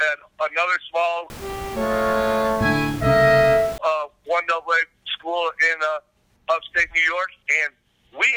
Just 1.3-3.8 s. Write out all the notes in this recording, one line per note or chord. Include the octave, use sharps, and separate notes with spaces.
G4
G#3 A3 F4 C#5
A2 D3 E4 G#5
C2 C#3 A#3 A4 D#5 E5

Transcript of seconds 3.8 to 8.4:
uh, one double school in uh, upstate New York, and we